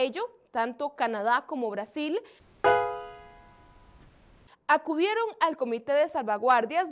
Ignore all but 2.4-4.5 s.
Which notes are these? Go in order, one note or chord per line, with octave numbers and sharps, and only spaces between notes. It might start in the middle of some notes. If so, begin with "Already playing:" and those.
G#4 B4 F5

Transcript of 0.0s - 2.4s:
ello, tanto Canadá como Brasil